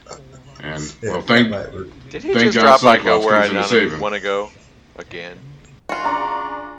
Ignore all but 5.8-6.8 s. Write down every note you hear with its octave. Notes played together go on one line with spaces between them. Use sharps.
F4 F#4
C#3 D4 D5 A#5 C#6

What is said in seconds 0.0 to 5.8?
And Yeah, well, thank that might work. Did he Thank just God drop Cyclops where I to save him. want to go again?